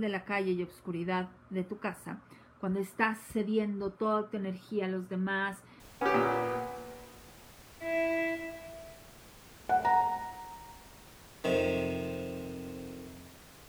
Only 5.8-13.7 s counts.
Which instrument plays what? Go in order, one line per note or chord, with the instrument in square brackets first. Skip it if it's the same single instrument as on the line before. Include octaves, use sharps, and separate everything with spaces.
[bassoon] B3 [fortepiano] C#4 G4
[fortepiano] A#2
[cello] E4
[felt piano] F#5
A#5
[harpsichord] F2 C3 D#3